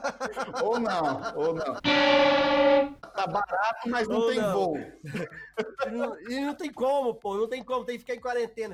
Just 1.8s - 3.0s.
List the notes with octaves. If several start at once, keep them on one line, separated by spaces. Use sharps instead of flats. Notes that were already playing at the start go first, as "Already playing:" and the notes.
C#4 D4